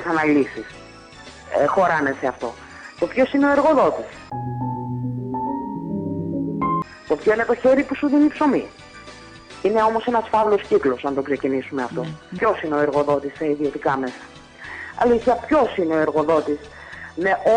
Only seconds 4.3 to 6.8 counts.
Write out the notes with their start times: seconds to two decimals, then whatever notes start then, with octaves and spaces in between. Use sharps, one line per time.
4.31 B2 G#5
4.46 B2
4.61 B3 A5
4.74 B2
4.89 B2
5.03 B3
5.17 G3
5.32 B3 A5
5.47 C#4 A#5
5.60 G#3
5.75 E3
5.89 G2
6.04 C#4
6.18 E3
6.32 C#4
6.47 G#3
6.62 E3 C6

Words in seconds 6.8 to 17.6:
Το ποιο είναι το χέρι που σου δίνει ψωμί; Είναι όμως ένας φαύλος κύκλος αν το ξεκινήσουμε αυτό. Ποιος είναι ο εργοδότης σε ιδιωτικά μέσα; Αλήθεια, ποιος είναι ο εργοδότης με